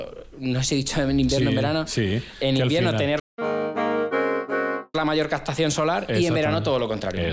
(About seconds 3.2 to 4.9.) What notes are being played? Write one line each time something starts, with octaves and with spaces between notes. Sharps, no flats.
G#2 D#3 A#3
G#2 D#3 A#3
C#3 G#3 C4 F#4 A#4
C#3 G#3 C4 F#4 A#4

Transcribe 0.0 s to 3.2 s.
no sé he dicho en invierno, en verano, en invierno tener